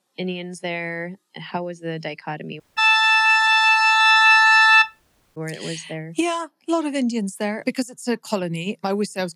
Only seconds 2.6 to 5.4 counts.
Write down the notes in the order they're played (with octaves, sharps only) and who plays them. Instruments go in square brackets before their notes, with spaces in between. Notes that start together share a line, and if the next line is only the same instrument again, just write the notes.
[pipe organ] A5 E6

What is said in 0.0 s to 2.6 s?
Indians there. How was the dichotomy